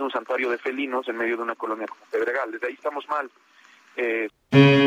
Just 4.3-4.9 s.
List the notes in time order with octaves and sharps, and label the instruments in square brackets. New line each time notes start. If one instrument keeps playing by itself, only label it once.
[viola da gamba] C#3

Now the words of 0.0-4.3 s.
un santuario de felinos en medio de una colonia como Pedregal. Desde ahí estamos mal. Eh,